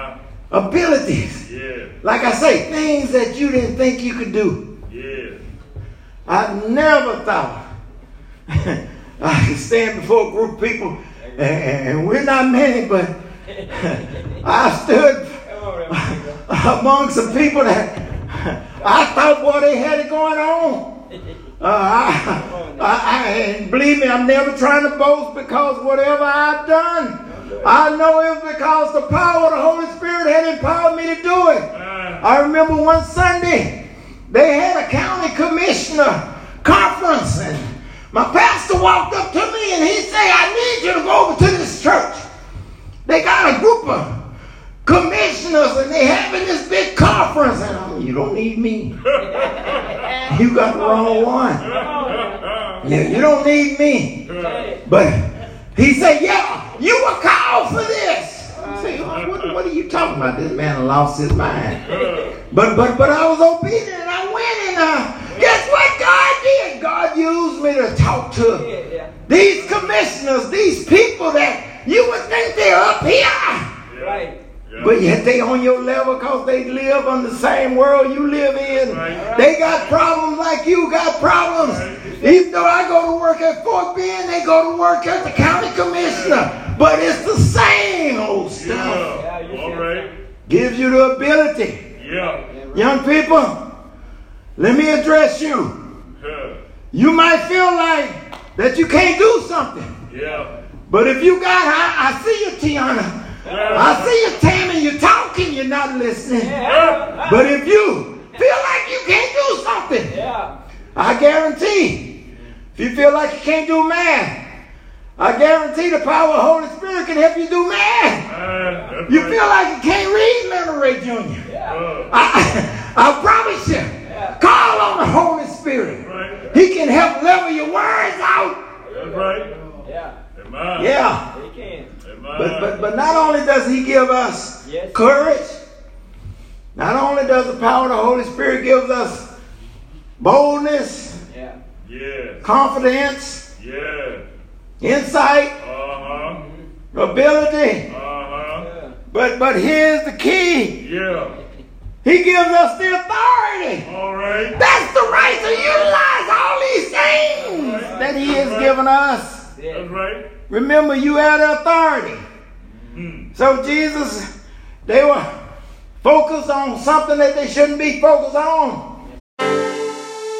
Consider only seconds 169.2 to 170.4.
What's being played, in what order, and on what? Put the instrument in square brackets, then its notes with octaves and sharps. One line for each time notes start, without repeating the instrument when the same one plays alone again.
[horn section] G2 D3 G3 C4 [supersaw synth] A4